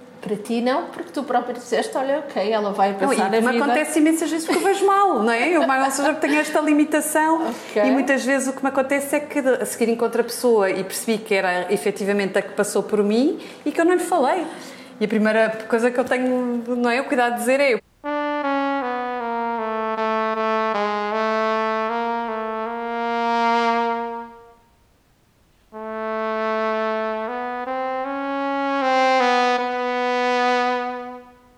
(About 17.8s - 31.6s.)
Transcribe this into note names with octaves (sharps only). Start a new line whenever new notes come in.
D4
C#4
B3
A#3
A3
A3
A3
G#3
A3
A#3
A3
A#3
A3
B3
C4
C#4
C4
B3
B3